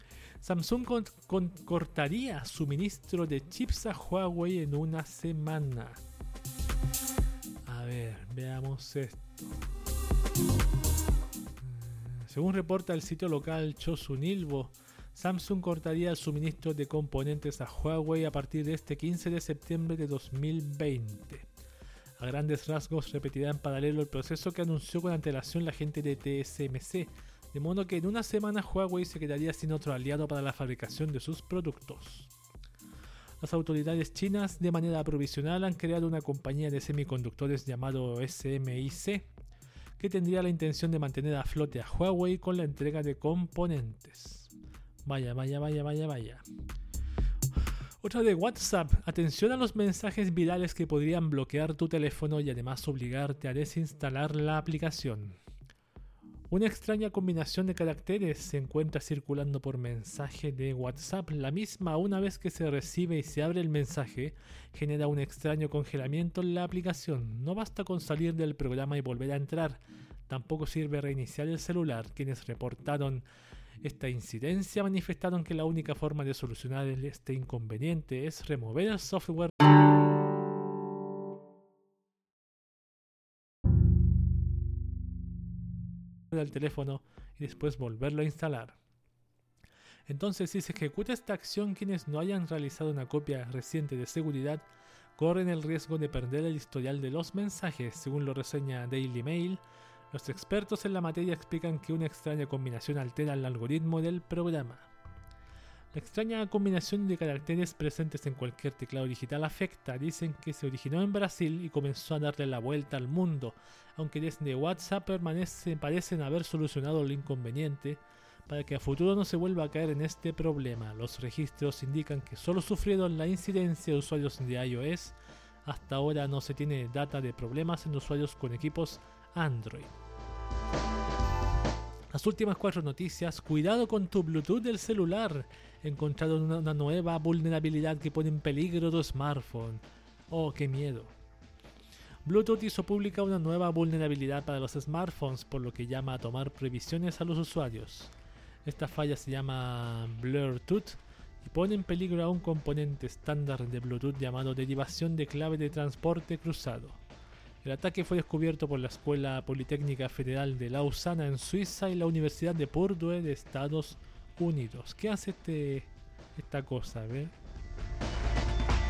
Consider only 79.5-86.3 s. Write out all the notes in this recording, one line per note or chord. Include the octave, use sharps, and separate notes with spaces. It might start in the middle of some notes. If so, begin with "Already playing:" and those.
D3 F#3 G3
G#1 D#2 G#2 B2 F3